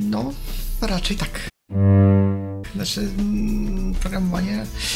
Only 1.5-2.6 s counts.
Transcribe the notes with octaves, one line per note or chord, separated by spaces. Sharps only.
G2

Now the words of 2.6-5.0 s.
Znaczy, mm, programowanie